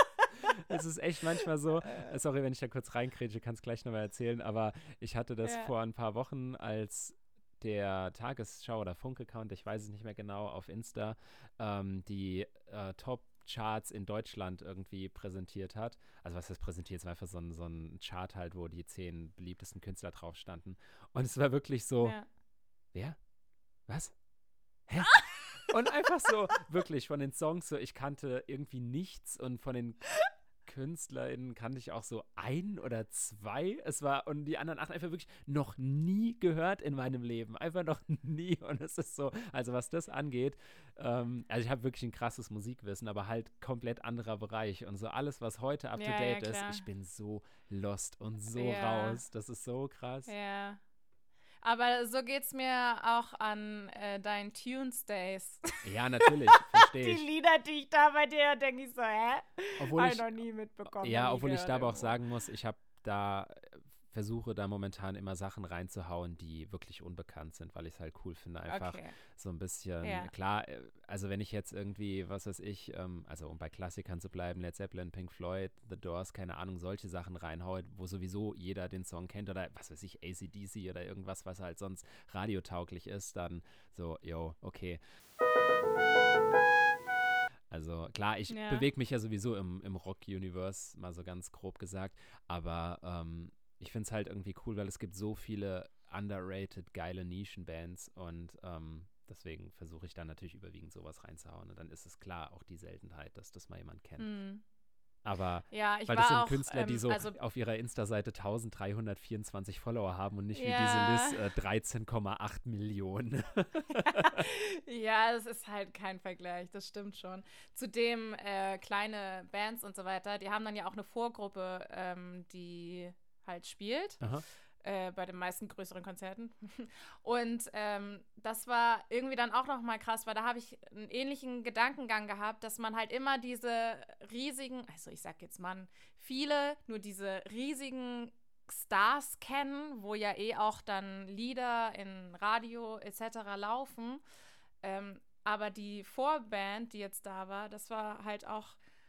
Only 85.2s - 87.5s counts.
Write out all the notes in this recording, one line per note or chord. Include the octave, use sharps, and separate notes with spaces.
B4 D#5
B4
B4
A4
A4 F#5
B4
A4
B4 G#5
F#5